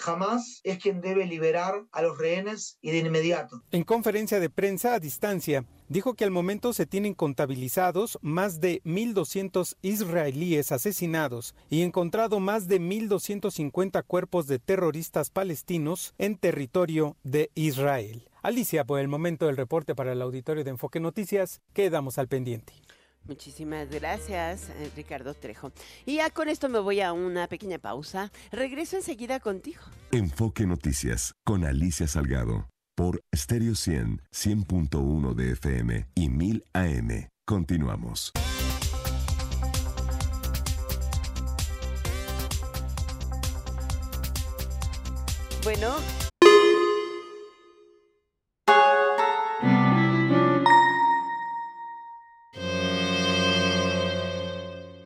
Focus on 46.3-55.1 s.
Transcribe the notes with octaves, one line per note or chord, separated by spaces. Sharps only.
F4 G#4
G#4 C#5 F#5
A4 A#5
C3 G3 B3
E4
F3 C#4 D4
A#5 A#6
F#2 F3 C5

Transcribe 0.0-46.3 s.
Hamas es quien debe liberar a los rehenes y de inmediato. En conferencia de prensa a distancia, dijo que al momento se tienen contabilizados más de 1.200 israelíes asesinados y encontrado más de 1.250 cuerpos de terroristas palestinos en territorio de Israel. Alicia, por el momento del reporte para el auditorio de Enfoque Noticias, quedamos al pendiente. Muchísimas gracias, eh, Ricardo Trejo. Y ya con esto me voy a una pequeña pausa. Regreso enseguida contigo. Enfoque Noticias con Alicia Salgado por Stereo 100, 100.1 de FM y 1000 AM. Continuamos. Bueno,